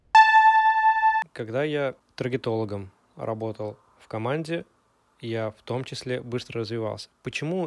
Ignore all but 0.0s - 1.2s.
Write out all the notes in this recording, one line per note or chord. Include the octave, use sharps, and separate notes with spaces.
A5